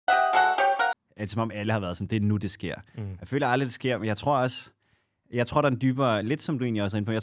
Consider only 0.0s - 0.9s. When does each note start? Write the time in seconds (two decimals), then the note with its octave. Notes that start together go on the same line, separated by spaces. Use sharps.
0.08 G4 D#5 E5 F#5
0.33 G#3 F#4 A4 F#5
0.58 G4 C#5 G5
0.79 A#4 F5 F#5